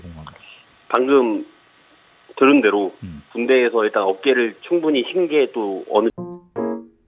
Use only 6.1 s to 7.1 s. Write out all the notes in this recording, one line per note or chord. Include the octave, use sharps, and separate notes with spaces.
F3
A#3 C#4 E4 G#4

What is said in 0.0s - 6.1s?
궁금합니다. 방금 들은 대로 음. 군대에서 일단 어깨를 충분히 쉰게 또 어느